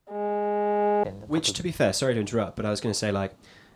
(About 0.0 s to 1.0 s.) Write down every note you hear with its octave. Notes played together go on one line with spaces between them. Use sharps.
G#3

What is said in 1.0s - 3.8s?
And which, to be fair, sorry to interrupt, but I was going to say like